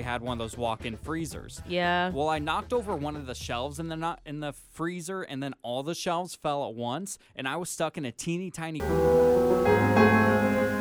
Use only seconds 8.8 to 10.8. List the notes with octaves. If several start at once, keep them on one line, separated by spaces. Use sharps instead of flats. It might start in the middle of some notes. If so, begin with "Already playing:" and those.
Already playing: D#2 G#3 G4
E3
B3
B3
F#3
F#3
G#2 G#4
C4
A3 G#4
C4
G#3
C4
G#3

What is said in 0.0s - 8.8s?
had one of those walk-in freezers. Yeah. Well, I knocked over one of the shelves in the not in the freezer, and then all the shelves fell at once, and I was stuck in a teeny tiny